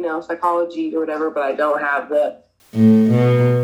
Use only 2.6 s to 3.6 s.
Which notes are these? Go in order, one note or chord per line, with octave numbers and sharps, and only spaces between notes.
A2
B2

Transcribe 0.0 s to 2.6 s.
know psychology or whatever, but I don't have the